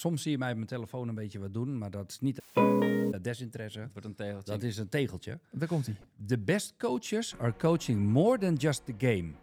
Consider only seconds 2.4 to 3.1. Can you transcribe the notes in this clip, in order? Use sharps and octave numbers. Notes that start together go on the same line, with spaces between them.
B2 G#3 C#4 B4
A#4